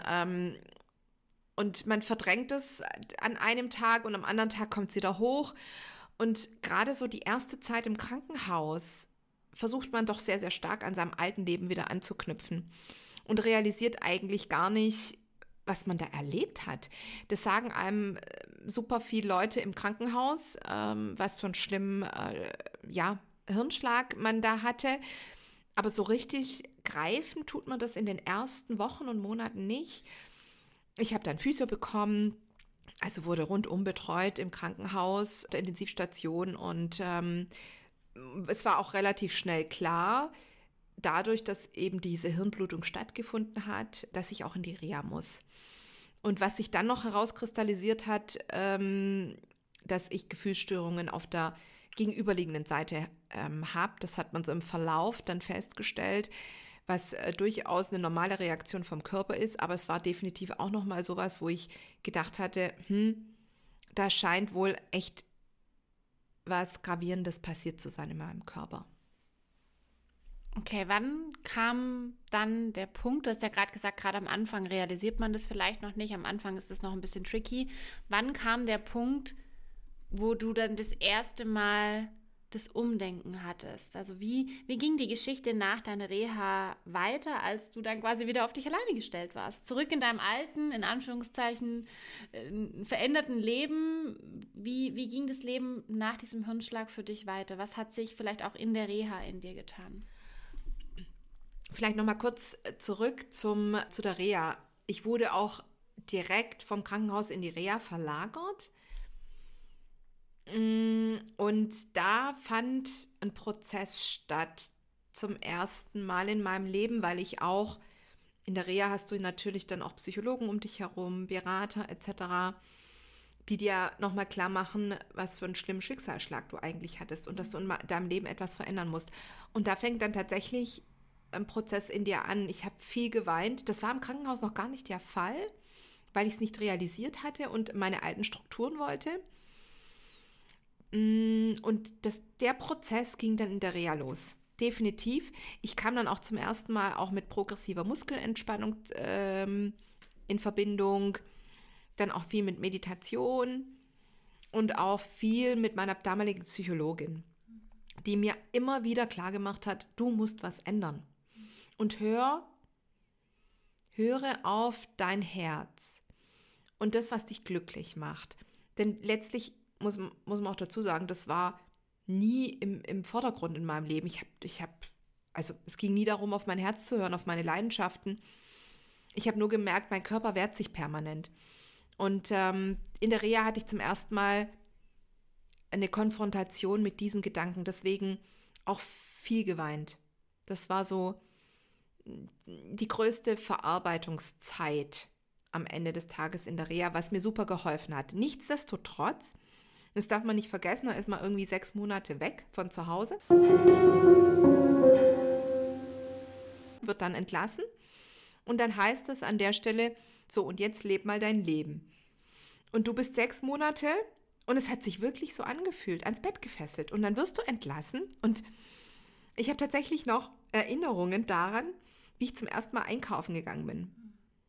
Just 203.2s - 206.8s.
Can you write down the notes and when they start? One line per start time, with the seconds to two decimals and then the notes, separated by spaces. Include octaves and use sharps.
203.30 F4
203.49 F#4
203.67 F#4
203.87 F#4
204.06 F4
204.44 C#4
204.82 C4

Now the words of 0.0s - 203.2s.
Ähm, und man verdrängt es an einem Tag und am anderen Tag kommt es wieder hoch. Und gerade so die erste Zeit im Krankenhaus versucht man doch sehr, sehr stark an seinem alten Leben wieder anzuknüpfen und realisiert eigentlich gar nicht, was man da erlebt hat. Das sagen einem äh, super viele Leute im Krankenhaus, ähm, was für einen schlimmen äh, ja, Hirnschlag man da hatte. Aber so richtig greifen tut man das in den ersten Wochen und Monaten nicht. Ich habe dann Physio bekommen, also wurde rundum betreut im Krankenhaus, der Intensivstation und ähm, es war auch relativ schnell klar, dadurch, dass eben diese Hirnblutung stattgefunden hat, dass ich auch in die Reha muss. Und was sich dann noch herauskristallisiert hat, ähm, dass ich Gefühlsstörungen auf der gegenüberliegenden Seite ähm, habe, das hat man so im Verlauf dann festgestellt, was äh, durchaus eine normale Reaktion vom Körper ist, aber es war definitiv auch noch mal sowas, wo ich gedacht hatte, hm, da scheint wohl echt was Gravierendes passiert zu sein in meinem Körper. Okay, wann kam dann der Punkt? Du hast ja gerade gesagt, gerade am Anfang realisiert man das vielleicht noch nicht. Am Anfang ist es noch ein bisschen tricky. Wann kam der Punkt, wo du dann das erste Mal das Umdenken hattest? Also wie, wie ging die Geschichte nach deiner Reha weiter, als du dann quasi wieder auf dich alleine gestellt warst? Zurück in deinem alten, in Anführungszeichen, äh, veränderten Leben. Wie, wie ging das Leben nach diesem Hirnschlag für dich weiter? Was hat sich vielleicht auch in der Reha in dir getan? Vielleicht noch mal kurz zurück zum, zu der Reha. Ich wurde auch direkt vom Krankenhaus in die Reha verlagert und da fand ein Prozess statt zum ersten Mal in meinem Leben, weil ich auch in der Reha hast du natürlich dann auch Psychologen um dich herum, Berater etc., die dir nochmal klar machen, was für einen schlimmen Schicksalsschlag du eigentlich hattest und dass du in deinem Leben etwas verändern musst. Und da fängt dann tatsächlich ein Prozess in dir an. Ich habe viel geweint. Das war im Krankenhaus noch gar nicht der Fall, weil ich es nicht realisiert hatte und meine alten Strukturen wollte. Mm, und das, der Prozess ging dann in der Reha los. Definitiv. Ich kam dann auch zum ersten Mal auch mit progressiver Muskelentspannung ähm, in Verbindung. Dann auch viel mit Meditation und auch viel mit meiner damaligen Psychologin, die mir immer wieder klar gemacht hat, du musst was ändern. Und hör, höre auf dein Herz und das, was dich glücklich macht. Denn letztlich muss, muss man auch dazu sagen, das war nie im, im Vordergrund in meinem Leben. Ich habe, ich hab, also es ging nie darum, auf mein Herz zu hören, auf meine Leidenschaften. Ich habe nur gemerkt, mein Körper wehrt sich permanent. Und ähm, in der Reha hatte ich zum ersten Mal eine Konfrontation mit diesen Gedanken, deswegen auch viel geweint. Das war so die größte Verarbeitungszeit am Ende des Tages in der Reha, was mir super geholfen hat. Nichtsdestotrotz das darf man nicht vergessen, da ist man irgendwie sechs Monate weg von zu Hause,